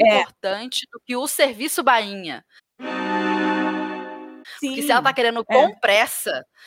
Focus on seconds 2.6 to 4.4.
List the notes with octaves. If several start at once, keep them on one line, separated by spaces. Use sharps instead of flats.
G3 C4 D#4 F#4 A5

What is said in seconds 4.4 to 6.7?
Sim, Porque se ela está querendo é. com pressa,